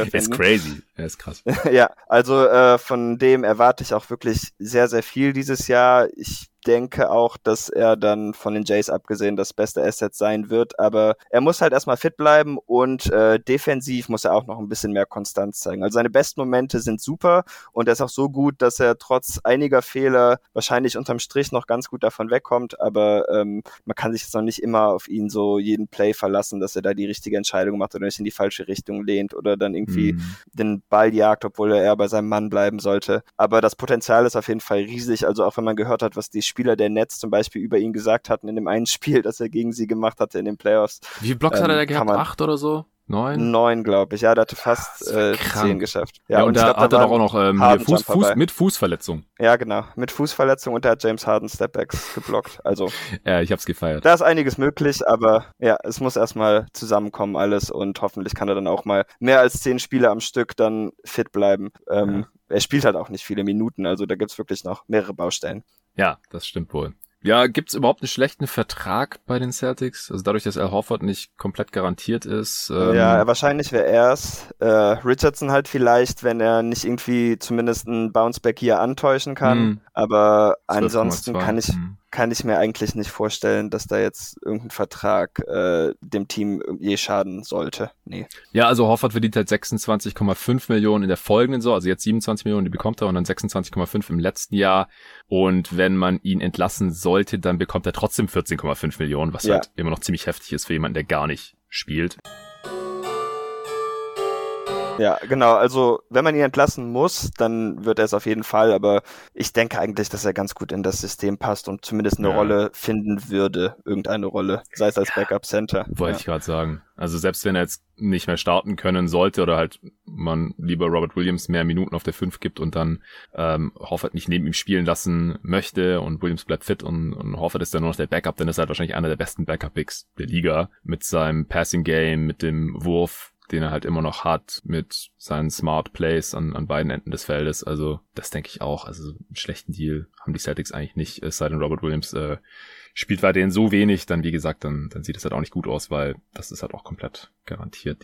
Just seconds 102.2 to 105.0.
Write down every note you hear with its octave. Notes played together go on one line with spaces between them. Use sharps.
D#5 G#5
C#2 B3 F#4
B3 A4 D5 F5 F#5 A5
A4 D5 G#5 A5
G4 A4 C#5 D#5 F5 G#5
C#3 G3 A#3 G#4 A#4 B4